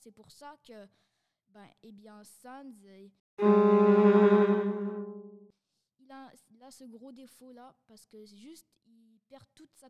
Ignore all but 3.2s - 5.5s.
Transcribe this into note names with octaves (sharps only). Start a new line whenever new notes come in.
G3 G#3